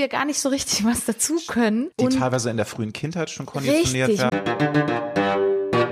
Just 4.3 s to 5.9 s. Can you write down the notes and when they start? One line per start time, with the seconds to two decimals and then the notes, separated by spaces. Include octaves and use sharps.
4.32 G2
4.46 A#2
4.60 D3
4.74 D3
4.88 A#2
5.16 G2
5.73 A#2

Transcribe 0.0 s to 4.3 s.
wir gar nicht so richtig was dazu können. die Und teilweise in der frühen Kindheit schon konditioniert Richtig, werden.